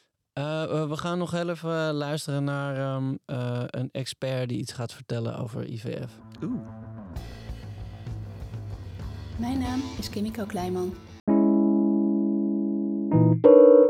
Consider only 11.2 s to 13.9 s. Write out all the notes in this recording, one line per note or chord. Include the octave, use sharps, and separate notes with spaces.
G#3 C#4 E4
A#2 E3 D#4
D4 D#4 A#4 B4 C#5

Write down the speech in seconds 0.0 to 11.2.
Eh, eh, we gaan nog heel even luisteren naar ehm, eh, een expert die iets gaat vertellen over IVF. Oeh. Mijn naam is Kimiko Kleiman.